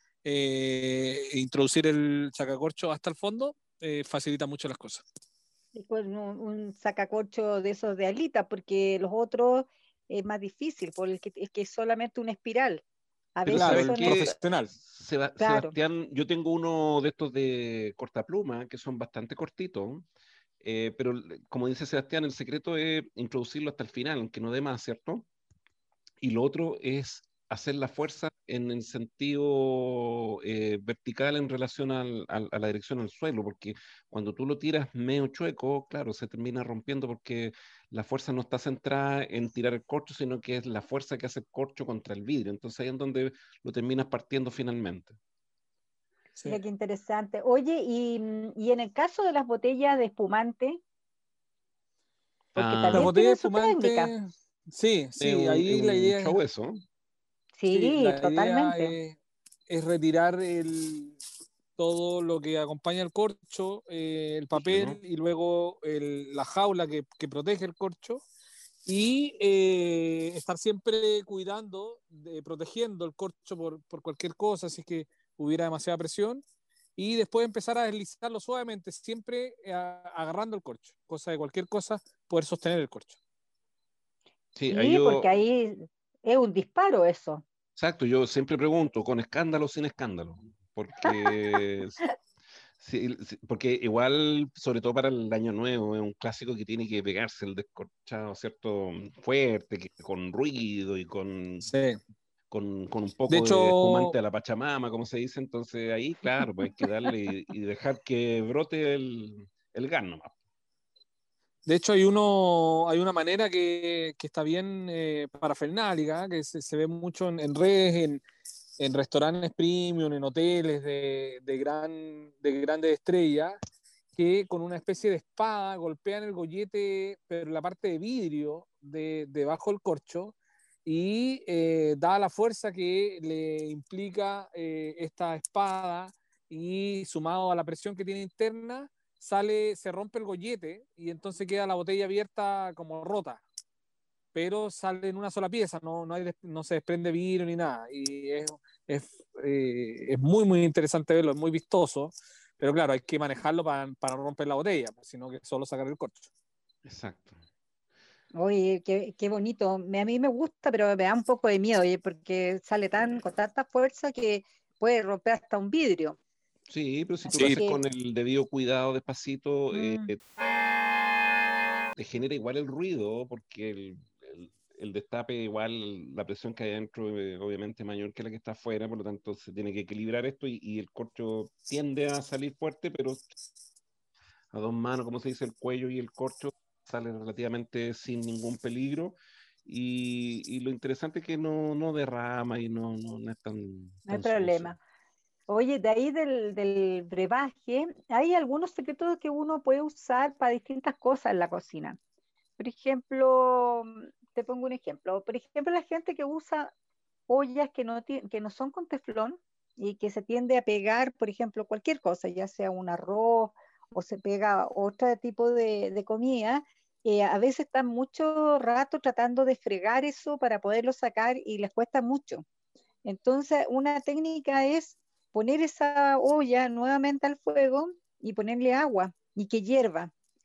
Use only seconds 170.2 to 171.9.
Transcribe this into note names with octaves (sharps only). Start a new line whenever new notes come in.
G#3 A#3 C5 C#5 G#5 A5